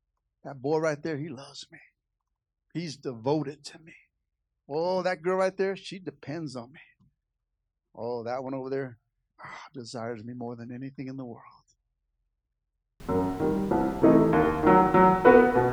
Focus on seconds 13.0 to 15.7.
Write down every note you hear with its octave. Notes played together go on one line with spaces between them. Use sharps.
F#2
D#3 G3
C2
C3 E3 A3 D#4
D#2
D#3 F#3
F#3
B3 F#4 B4
B2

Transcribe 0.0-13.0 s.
That boy right there, he loves me. He's devoted to me. Oh, that girl right there, she depends on me. Oh, that one over there oh, desires me more than anything in the world.